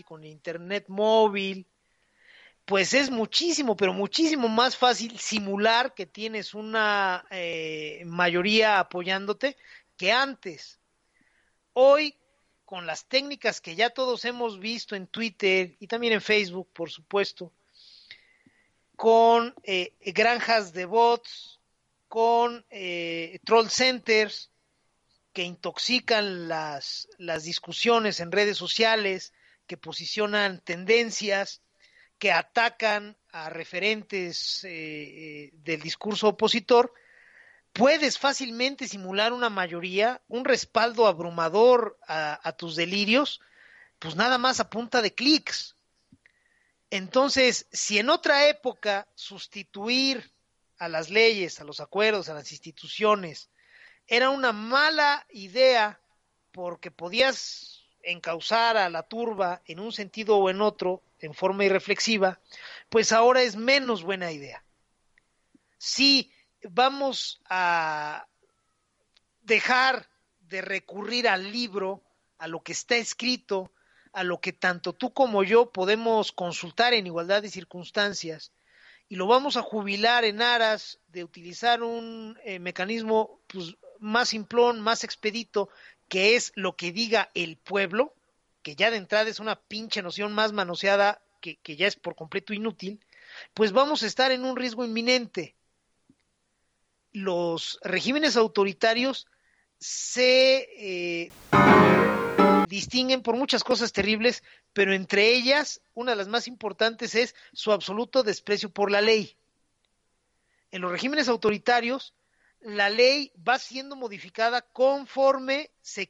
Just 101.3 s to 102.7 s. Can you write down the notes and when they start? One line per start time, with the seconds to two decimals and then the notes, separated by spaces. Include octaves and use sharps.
101.53 C#2 G3 D4 D#6
101.66 F2 G#2 F#3 G#3 C4
101.98 A#4
102.38 G3 D4 G#4 E6